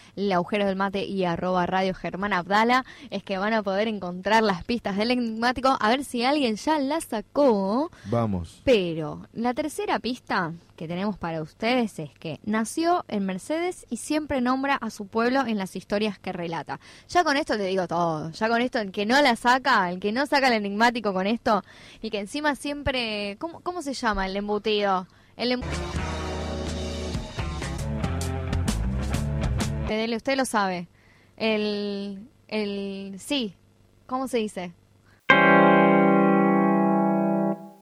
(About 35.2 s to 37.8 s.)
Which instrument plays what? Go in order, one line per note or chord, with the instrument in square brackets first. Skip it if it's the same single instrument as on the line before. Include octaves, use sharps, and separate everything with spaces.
[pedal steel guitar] E3 G3 C#4 C5